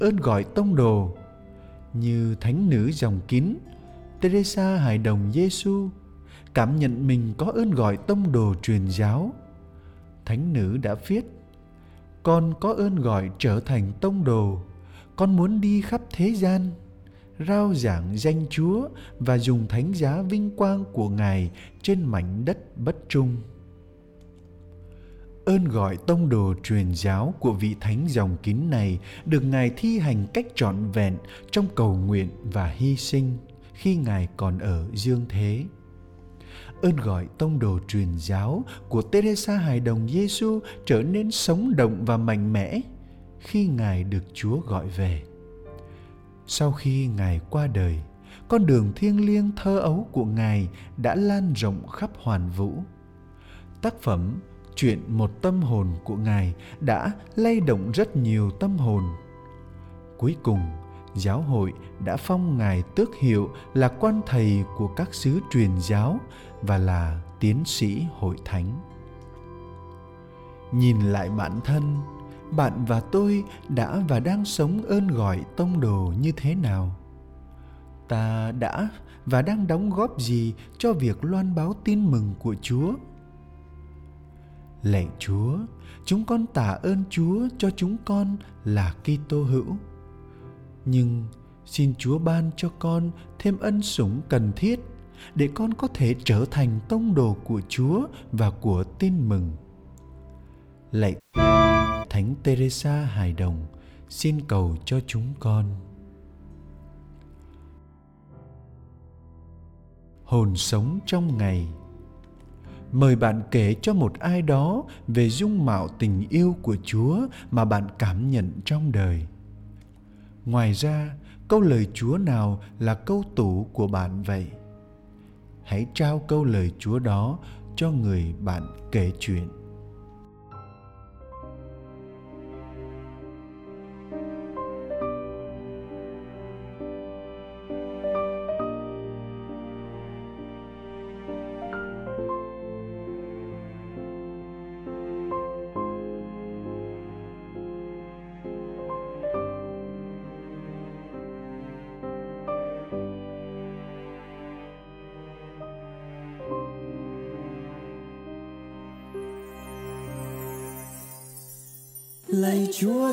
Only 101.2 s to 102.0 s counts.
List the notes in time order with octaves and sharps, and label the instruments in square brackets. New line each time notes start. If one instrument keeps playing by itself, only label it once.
[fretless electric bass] F#1 C#2 A2 [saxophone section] E4 [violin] D6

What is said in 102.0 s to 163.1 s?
thánh teresa hài đồng, xin cầu cho chúng con. Hồn sống trong ngày. Mời bạn kể cho một ai đó về dung mạo tình yêu của chúa mà bạn cảm nhận trong đời ngoài ra, câu lời chúa nào là câu tủ của bạn vậy? Hãy trao câu lời chúa đó cho người bạn kể chuyện. Lạy chúa